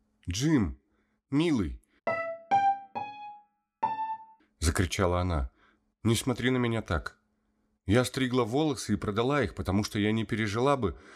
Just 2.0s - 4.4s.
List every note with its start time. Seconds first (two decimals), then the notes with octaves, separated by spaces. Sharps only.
2.07 E5
2.51 G5
2.95 G#5
3.83 A5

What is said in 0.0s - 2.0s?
«Джим! Милый!»—